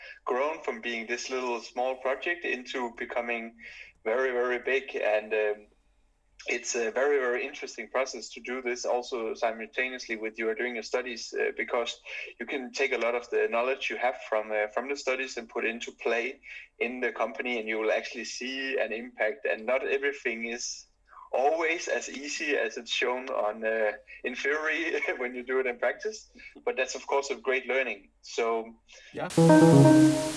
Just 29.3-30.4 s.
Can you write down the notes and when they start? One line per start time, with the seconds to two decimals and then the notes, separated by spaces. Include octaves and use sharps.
29.38 E3
29.49 D#4
29.61 E3
29.73 C#3
29.85 D#4